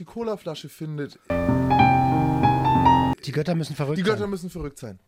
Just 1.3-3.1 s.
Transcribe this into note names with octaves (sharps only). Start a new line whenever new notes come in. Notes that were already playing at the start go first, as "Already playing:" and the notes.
Already playing: F2 D5
C3
G#5
C3 G5
D#3
C3 G#5
A5
F2
A#5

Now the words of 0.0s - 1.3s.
die Colaflasche findet.